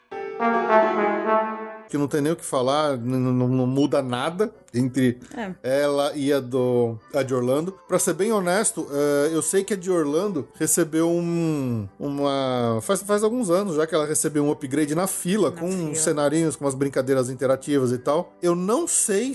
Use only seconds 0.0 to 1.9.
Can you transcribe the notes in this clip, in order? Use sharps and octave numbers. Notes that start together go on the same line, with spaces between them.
G4 A4
A#3 G4 A4
F#4 G#4
A3 F4 G4
E4 F#4
G#3
A3